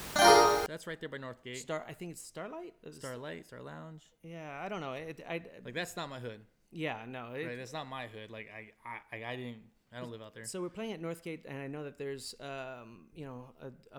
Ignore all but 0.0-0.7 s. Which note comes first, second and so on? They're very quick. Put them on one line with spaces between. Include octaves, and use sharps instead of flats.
D4 G5 F4 A#4 G#4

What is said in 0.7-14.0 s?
That's right there by Northgate. Star, I think it's Starlight. Starlight, Star Lounge. Yeah, I don't know. It, I, Like that's not my hood, yeah, no. It, right? That's not my hood. Like I, I, I didn't. I don't live out there. So we're playing at Northgate, and I know that there's, um, you know, a, a